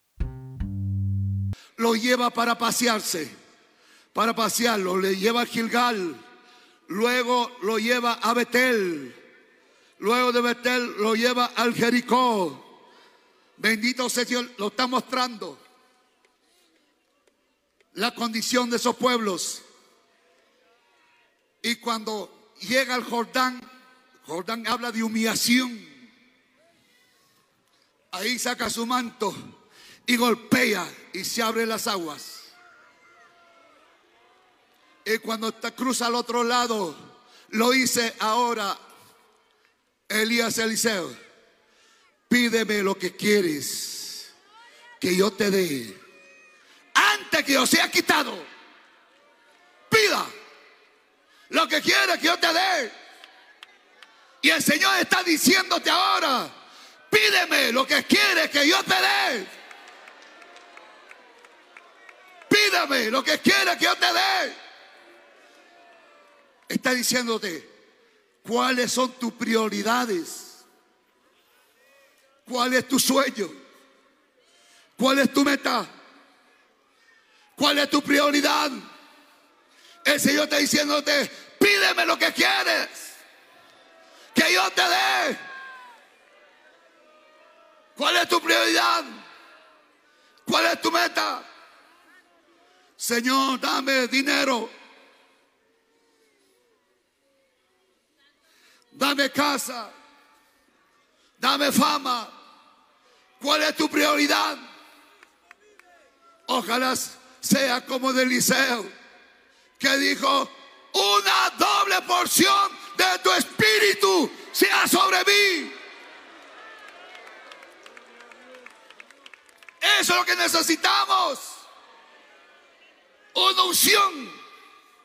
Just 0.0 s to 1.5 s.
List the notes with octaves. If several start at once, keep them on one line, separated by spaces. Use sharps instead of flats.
C3
G2